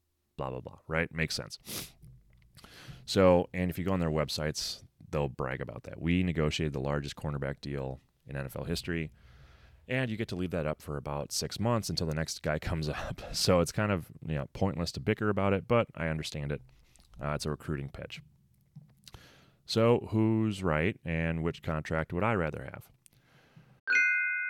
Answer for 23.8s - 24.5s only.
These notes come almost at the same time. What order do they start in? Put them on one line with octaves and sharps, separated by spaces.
G6 F#6 D#7 C7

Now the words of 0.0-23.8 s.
Blah, blah, blah. Right? Makes sense. So, and if you go on their websites, they'll brag about that. We negotiated the largest cornerback deal in NFL history. And you get to leave that up for about six months until the next guy comes up. So it's kind of you know pointless to bicker about it, but I understand it. Uh, it's a recruiting pitch. So who's right and which contract would I rather have?